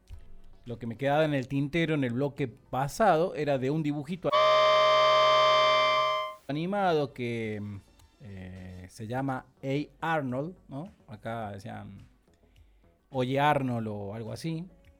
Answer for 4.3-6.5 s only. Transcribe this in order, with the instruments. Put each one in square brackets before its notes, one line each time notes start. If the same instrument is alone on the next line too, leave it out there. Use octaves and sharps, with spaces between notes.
[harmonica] D#5 C6 D6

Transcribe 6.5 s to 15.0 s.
animado que eh, se llama A. Arnold, ¿no? Acá decían Oye Arnold o algo así,